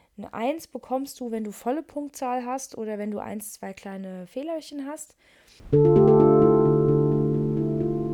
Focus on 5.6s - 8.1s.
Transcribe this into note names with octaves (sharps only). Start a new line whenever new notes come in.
D3 A4
F4
A3 G4
A4
D4 F4
A3 E4
D3
D3
A3
A3
G3 E4
D3 F4